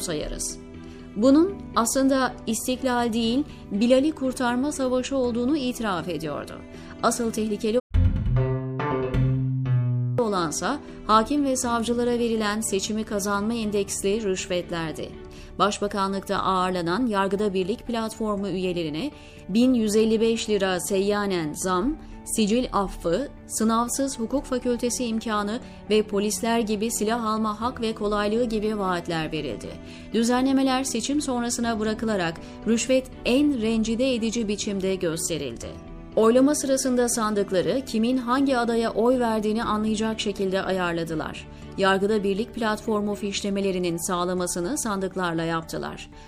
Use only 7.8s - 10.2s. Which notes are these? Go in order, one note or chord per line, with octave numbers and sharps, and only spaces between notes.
F2
G#2
A2
B2
C3
D3
C3
B2
C3
B2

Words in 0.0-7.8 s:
sayarız. Bunun aslında istiklal değil, Bilal'i kurtarma savaşı olduğunu itiraf ediyordu. Asıl tehlikeli